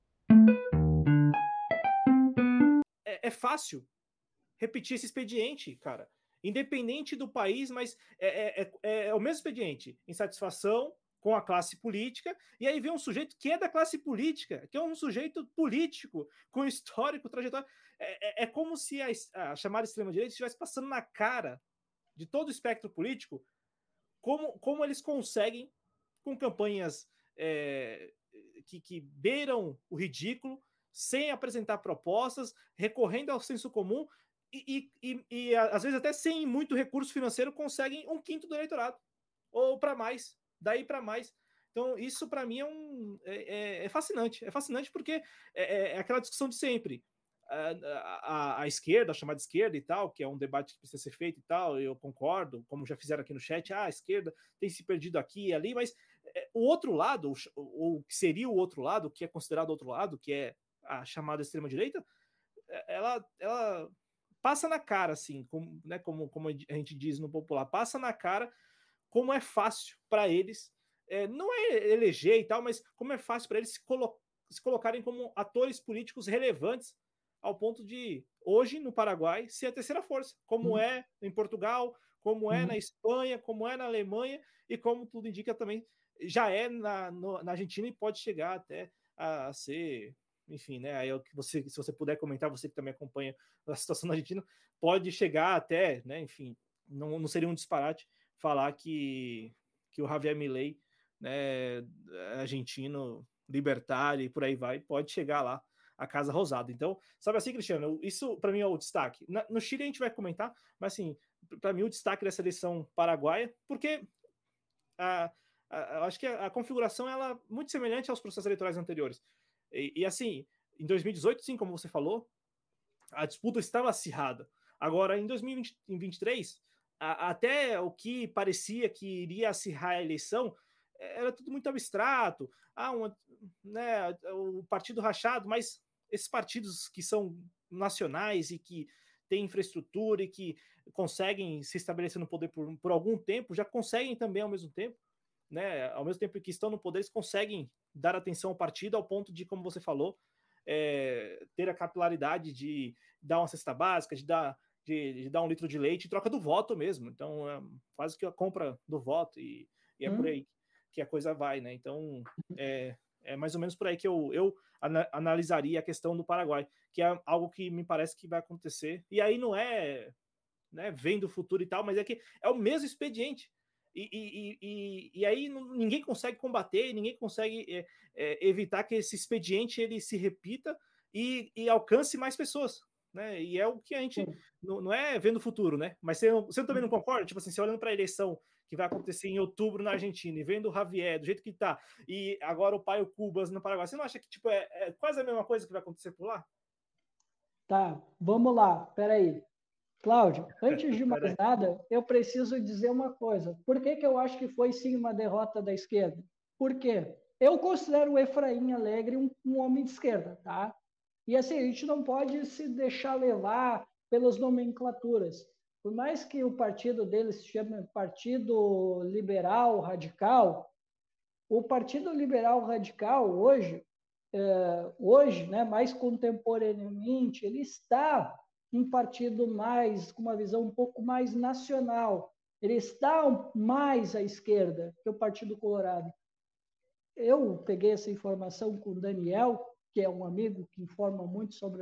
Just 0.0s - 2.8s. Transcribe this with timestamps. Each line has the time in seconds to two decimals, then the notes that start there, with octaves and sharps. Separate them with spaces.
0.30 A3
0.48 B4
0.72 D#2
1.07 D3
1.34 G#5
1.71 E5
1.84 G5
2.07 C4
2.38 B3
2.60 D4